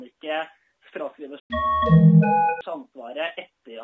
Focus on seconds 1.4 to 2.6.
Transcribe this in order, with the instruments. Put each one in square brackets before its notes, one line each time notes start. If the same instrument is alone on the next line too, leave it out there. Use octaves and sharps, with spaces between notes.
[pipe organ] D#2 D#5 C#6
D#3 E3 G#3
B4 G#5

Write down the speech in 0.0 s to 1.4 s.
ikke fraskrive